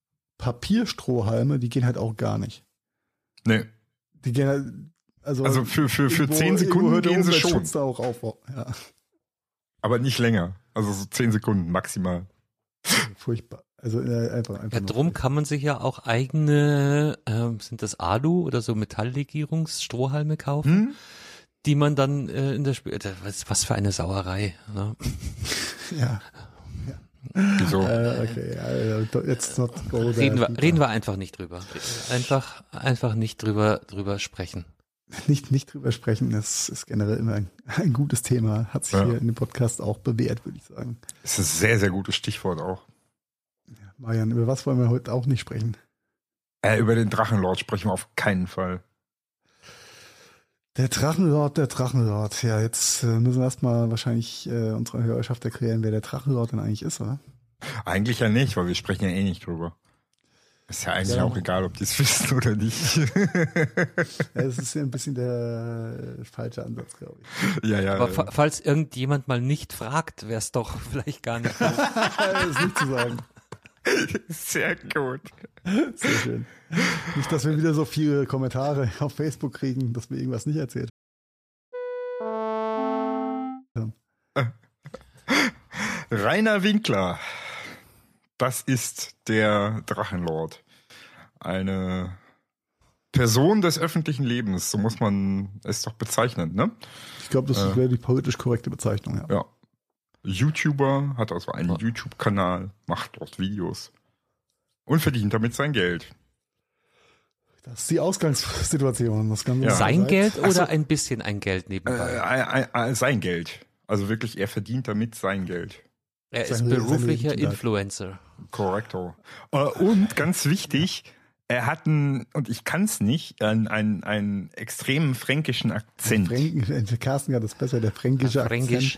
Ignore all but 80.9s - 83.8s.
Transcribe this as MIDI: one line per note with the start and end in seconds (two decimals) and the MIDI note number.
81.74 82.37 71
82.22 83.46 57
82.77 83.56 60